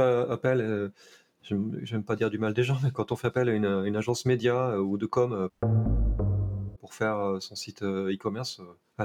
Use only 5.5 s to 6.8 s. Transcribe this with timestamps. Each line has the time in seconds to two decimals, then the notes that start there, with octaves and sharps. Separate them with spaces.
5.63 A2
5.86 G#1
6.19 G2